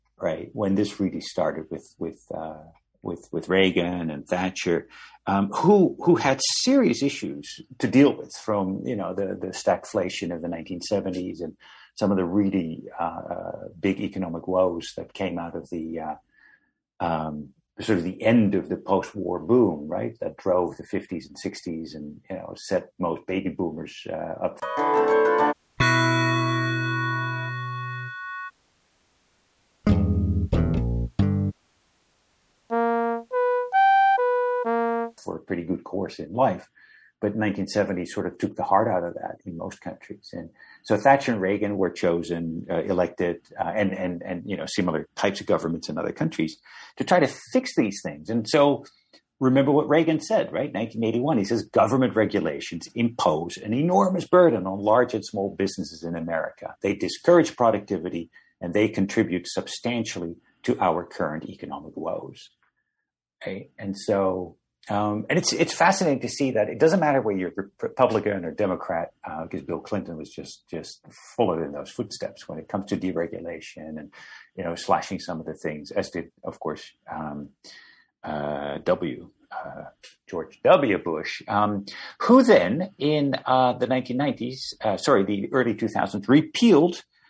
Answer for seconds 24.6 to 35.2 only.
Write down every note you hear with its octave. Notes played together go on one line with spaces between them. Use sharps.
B4 C#5 D#5
D3 E3
A3 C4 A4
C5 C#5 C#6
F4 B4
D3 A3 D4
B2 E4 C#6 F#6 A#6
E2 G2 G#3
D#1 E2 G2
A#1
G2 D3
A#3
B4
G5
B4
A#3